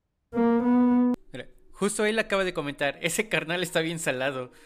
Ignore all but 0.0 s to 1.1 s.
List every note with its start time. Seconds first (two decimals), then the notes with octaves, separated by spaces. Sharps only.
0.34 A#3
0.64 B3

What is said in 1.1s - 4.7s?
Justo él acaba de comentar. Ese carnal está bien salado.